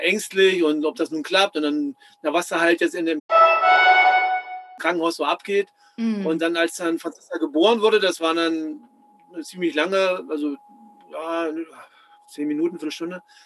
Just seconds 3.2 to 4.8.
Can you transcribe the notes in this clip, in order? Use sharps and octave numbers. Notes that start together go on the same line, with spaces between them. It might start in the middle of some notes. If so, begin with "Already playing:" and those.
E5
F#5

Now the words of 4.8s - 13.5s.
Krankenhaus so abgeht. Mhm. Und dann, als dann Franziska geboren wurde, das war dann eine ziemlich lange, also ja, zehn Minuten, Viertelstunde.